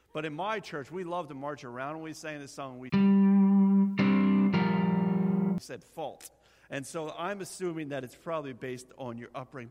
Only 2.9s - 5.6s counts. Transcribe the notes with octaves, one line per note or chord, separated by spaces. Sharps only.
G3
G3 C4 D4
F3 G3 A#4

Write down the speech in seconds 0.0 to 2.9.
But in my church, we love to march around when we sang this song, we